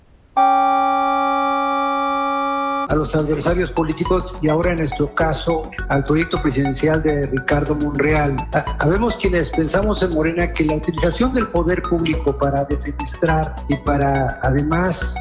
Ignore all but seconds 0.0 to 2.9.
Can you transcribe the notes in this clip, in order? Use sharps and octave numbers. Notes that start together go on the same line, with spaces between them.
C#4 G5 D6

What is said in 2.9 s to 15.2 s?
a los adversarios políticos y ahora en nuestro caso al proyecto presidencial de Ricardo Monreal. Habemos quienes pensamos en Morena que la utilización del poder público para defenestrar y para además